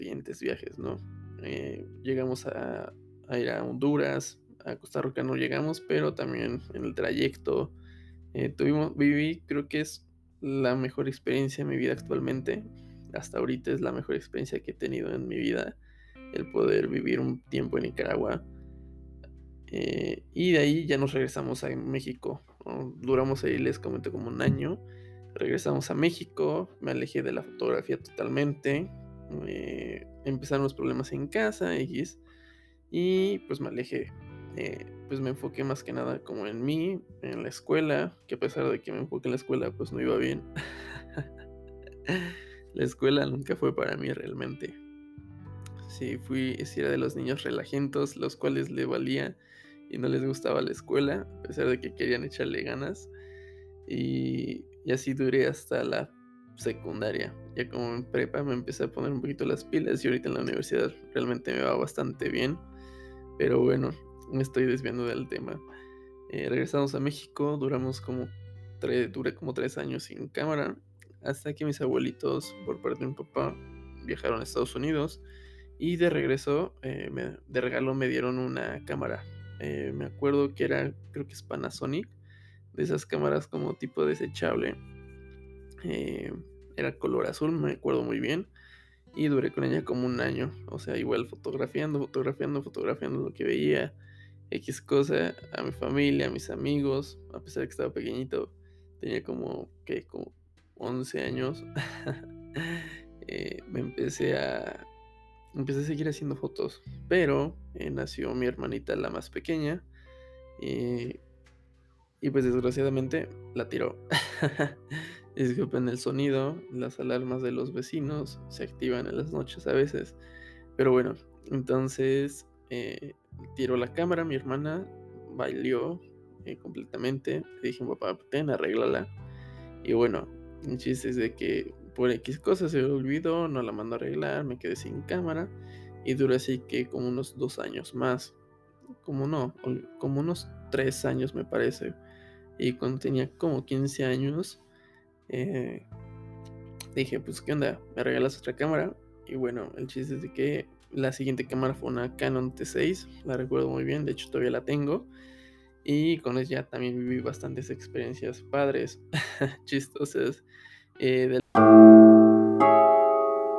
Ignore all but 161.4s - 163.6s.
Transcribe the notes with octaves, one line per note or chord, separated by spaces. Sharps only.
A2 G4
G#4 C#5 E5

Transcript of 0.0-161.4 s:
siguientes viajes, ¿no? Eh, llegamos a, a ir a Honduras, a Costa Rica no llegamos, pero también en el trayecto eh, tuvimos, viví, creo que es la mejor experiencia en mi vida actualmente. Hasta ahorita es la mejor experiencia que he tenido en mi vida, el poder vivir un tiempo en Nicaragua. Eh, y de ahí ya nos regresamos a México. Duramos ahí, les comento, como un año. Regresamos a México, me alejé de la fotografía totalmente. Empezaron los problemas en casa, X. Y pues me alejé eh, pues me enfoqué más que nada como en mí, en la escuela, que a pesar de que me enfoqué en la escuela, pues no iba bien. la escuela nunca fue para mí realmente. Sí, fui, si era de los niños relajentos, los cuales le valía y no les gustaba la escuela, a pesar de que querían echarle ganas. Y, y así duré hasta la secundaria. Ya como en prepa me empecé a poner un poquito las pilas y ahorita en la universidad realmente me va bastante bien. Pero bueno, me estoy desviando del tema. Eh, regresamos a México, duramos como tres, duré como tres años sin cámara, hasta que mis abuelitos, por parte de mi papá, viajaron a Estados Unidos y de regreso, eh, de regalo me dieron una cámara. Eh, me acuerdo que era, creo que es Panasonic, de esas cámaras como tipo desechable. era color azul, me acuerdo muy bien. Y duré con ella como un año. O sea, igual fotografiando, fotografiando, fotografiando lo que veía. X cosa a mi familia, a mis amigos, a pesar de que estaba pequeñito, tenía como, que Como 11 años, eh, me empecé a, empecé a seguir haciendo fotos, pero eh, nació mi hermanita, la más pequeña, y, pues desgraciadamente la tiró. Disculpen el sonido, las alarmas de los vecinos se activan en las noches a veces, pero bueno, entonces eh, tiró la cámara, mi hermana bailó eh, completamente, le dije, papá, ten, arréglala, y bueno, el chiste es de que por X cosas se olvidó, no la mandó a arreglar, me quedé sin cámara y duró así que como unos dos años más. Como no, como unos tres años me parece. Y cuando tenía como 15 años, eh, dije, pues qué onda, me regalas otra cámara. Y bueno, el chiste es de que la siguiente cámara fue una Canon T6, la recuerdo muy bien, de hecho todavía la tengo. Y con ella también viví bastantes experiencias padres, chistosas. Eh, de